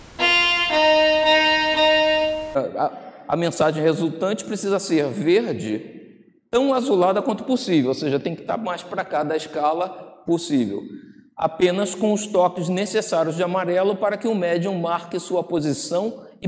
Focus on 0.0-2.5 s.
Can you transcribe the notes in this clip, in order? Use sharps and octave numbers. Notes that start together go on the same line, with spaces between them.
F4
D#4
D#4
D#4